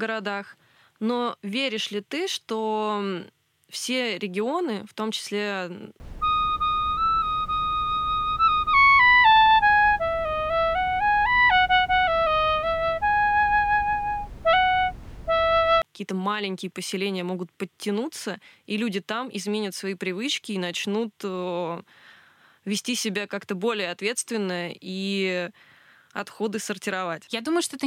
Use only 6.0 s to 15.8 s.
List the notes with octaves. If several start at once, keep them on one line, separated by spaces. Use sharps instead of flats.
D#6
D#6
E6
D#6
D#6
E6
D#6
D#6
C#6
B5
A5
G#5
E5
D#5
E5
F#5
G#5
B5
F#5
F#5
F#5
E5
D#5
E5
G#5
E5
F#5
E5